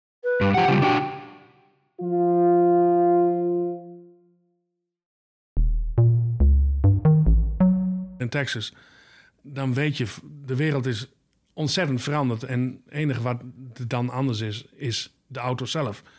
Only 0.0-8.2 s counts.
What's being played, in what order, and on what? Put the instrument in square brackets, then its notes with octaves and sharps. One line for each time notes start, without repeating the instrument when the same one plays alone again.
[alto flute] B4
[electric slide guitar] G2
[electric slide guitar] F3 F#5 [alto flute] G4
[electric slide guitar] C#3 F3 G3
D4 F#4 G5
[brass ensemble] F3 F4
[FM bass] D#1
A#2
C#2
G2
D#3
A1
F#3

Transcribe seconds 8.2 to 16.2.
in Texas... dan weet je, de wereld is ontzettend veranderd. En het enige wat dan anders is, is de auto zelf.